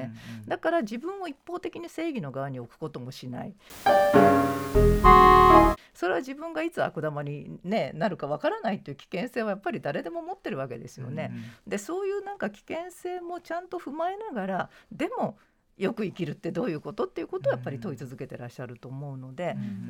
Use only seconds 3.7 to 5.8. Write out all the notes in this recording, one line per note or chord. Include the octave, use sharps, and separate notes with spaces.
D5 G5
G2 C#3
E1 G#3
D#1 F#4 G#4 C6
E4 D#5 G#5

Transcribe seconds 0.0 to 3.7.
うんうんうんだから自分を一方的に正義の側に置くこともしない。